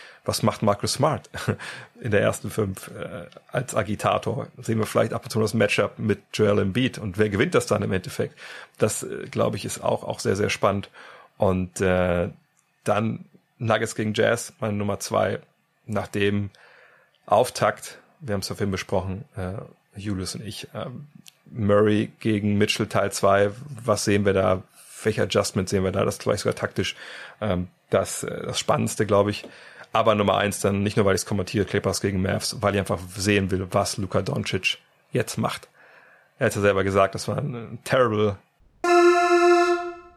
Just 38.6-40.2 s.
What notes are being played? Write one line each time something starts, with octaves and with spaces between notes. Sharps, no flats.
F4 E6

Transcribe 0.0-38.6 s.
Was macht Marcus Smart in der ersten fünf äh, als Agitator? Sehen wir vielleicht ab und zu das Matchup mit Joel Embiid und wer gewinnt das dann im Endeffekt? Das, äh, glaube ich, ist auch, auch sehr, sehr spannend. Und äh, dann Nuggets gegen Jazz, meine Nummer zwei, nachdem Auftakt, wir haben es ja vorhin besprochen, äh, Julius und ich, äh, Murray gegen Mitchell Teil 2, was sehen wir da? Welche Adjustment sehen wir da? Das vielleicht sogar taktisch ähm, das, äh, das Spannendste, glaube ich. Aber Nummer eins dann, nicht nur, weil ich es kommentiere, Clippers gegen Mavs, weil ich einfach sehen will, was Luka Doncic jetzt macht. Er hat ja selber gesagt, das war ein terrible